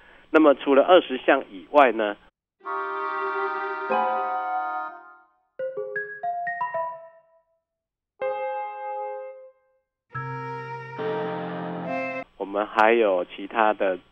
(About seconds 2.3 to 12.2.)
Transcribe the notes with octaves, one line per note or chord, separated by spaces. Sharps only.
D#4 F4 G4 C#6
C5 F#5 G#5 B5
C5
G#4
G#6
F5
A#6
B5
E5
G#4 C5
C3 A#4 E6 G#6
F2 D#4 G4 A4
C4 C5 E5 F5